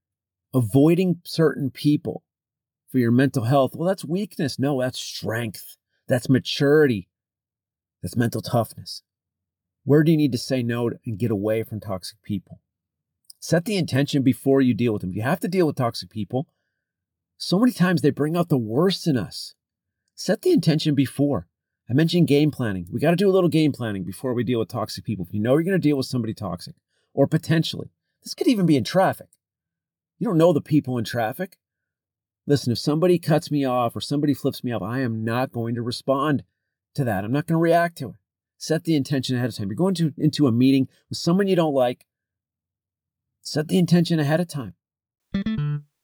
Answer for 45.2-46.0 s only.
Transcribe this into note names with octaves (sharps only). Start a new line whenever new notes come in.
G3
A3
D3